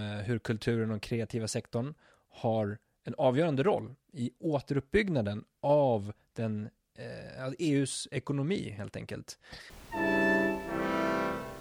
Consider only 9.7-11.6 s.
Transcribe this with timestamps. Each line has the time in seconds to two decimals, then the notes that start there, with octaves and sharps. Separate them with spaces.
9.92 G2 C#3 E4 A5
10.67 C2 F2 E3 G3 A3